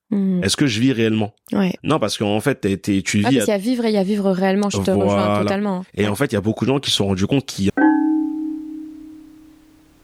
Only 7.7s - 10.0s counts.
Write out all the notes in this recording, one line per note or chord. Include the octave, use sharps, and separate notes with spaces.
C#4 D#4